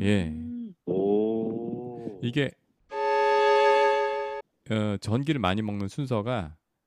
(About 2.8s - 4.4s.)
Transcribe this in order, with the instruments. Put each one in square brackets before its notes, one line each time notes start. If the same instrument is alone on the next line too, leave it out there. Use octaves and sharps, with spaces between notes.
[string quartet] G#4 C#5 A5